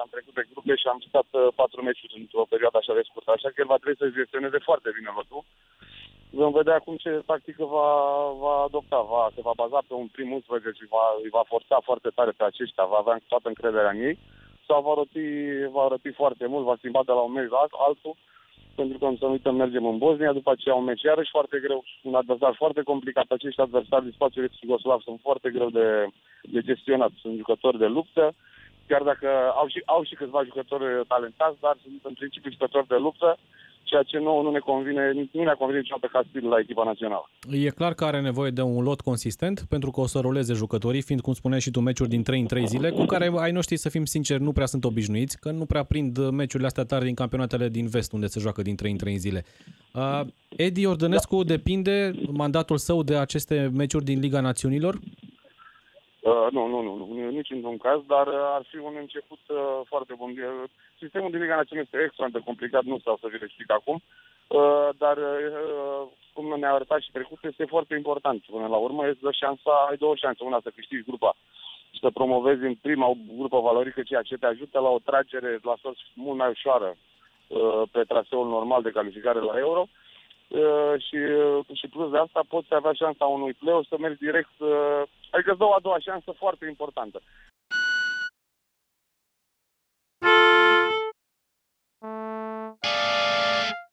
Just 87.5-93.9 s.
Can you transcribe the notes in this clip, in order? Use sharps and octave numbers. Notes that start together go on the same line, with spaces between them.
F#6
F4 A4
A3
A3 G#4 D5 F5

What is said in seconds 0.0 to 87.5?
am trecut de grupe și am stat 4 uh, meciuri într-o perioadă așa de scurtă. Așa că el va trebui să gestioneze foarte bine lotul Vom vedea cum ce tactică va, va adopta. Va, se va baza pe un prim 11 și va, îi va forța foarte tare pe aceștia, va avea toată încrederea în ei sau va răpi, va răpi foarte mult, va schimba de la un meci la altul, pentru că, să nu uităm, mergem în Bosnia, după aceea un meci iarăși foarte greu, un adversar foarte complicat. Acești adversari din spațiul Iugoslav sunt foarte greu de, de gestionat. Sunt jucători de luptă, chiar dacă au și, au și câțiva jucători talentați, dar sunt în principiu jucători de luptă ceea ce nouă nu ne convine, nu ne-a convine niciodată ca stil la echipa națională. E clar că are nevoie de un lot consistent, pentru că o să roleze jucătorii, fiind, cum spuneai și tu, meciuri din 3 în 3 zile, cu care ai noștri, să fim sinceri, nu prea sunt obișnuiți, că nu prea prind meciurile astea tare din campionatele din vest, unde se joacă din 3 în 3 zile. Uh, Edi Ordănescu da. depinde mandatul său de aceste meciuri din Liga Națiunilor? Uh, nu, nu, nu, nu, nici într-un caz, dar uh, ar fi un început uh, foarte bun. Sistemul de Liga Națiunilor este extrem de complicat, nu stau să vi explic acum, uh, dar uh, cum ne-a arătat și trecut, este foarte important. Până la urmă, este dă șansa, ai două șanse. Una să câștigi grupa și să promovezi în prima grupă valorică, ceea ce te ajută la o tragere la sorți mult mai ușoară uh, pe traseul normal de calificare la Euro. Uh, și, uh, și plus de asta poți avea șansa unui play să mergi direct, uh, adică îți dă o a doua șansă foarte importantă.